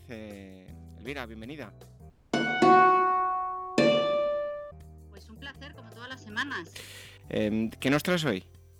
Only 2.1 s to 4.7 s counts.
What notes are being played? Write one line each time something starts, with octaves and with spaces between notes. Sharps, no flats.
F#5
F#4
D5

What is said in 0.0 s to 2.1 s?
Eh, Elvira, bienvenida.